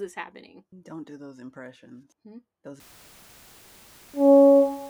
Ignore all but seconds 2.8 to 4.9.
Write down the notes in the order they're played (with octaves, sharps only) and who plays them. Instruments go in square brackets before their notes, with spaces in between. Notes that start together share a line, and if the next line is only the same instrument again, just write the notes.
[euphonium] C#4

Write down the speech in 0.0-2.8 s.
this happening? Don't do those impressions. Hmm? Those